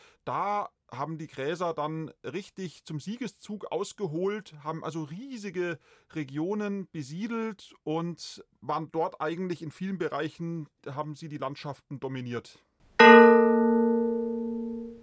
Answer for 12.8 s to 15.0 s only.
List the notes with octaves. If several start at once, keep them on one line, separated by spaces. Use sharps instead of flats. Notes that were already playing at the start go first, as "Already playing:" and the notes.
A#3 A4 A#4 A5 F#6 A#6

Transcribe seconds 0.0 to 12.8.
da haben die Gräser dann richtig zum Siegeszug ausgeholt, haben also riesige Regionen besiedelt und waren dort eigentlich in vielen Bereichen, haben sie die Landschaften dominiert.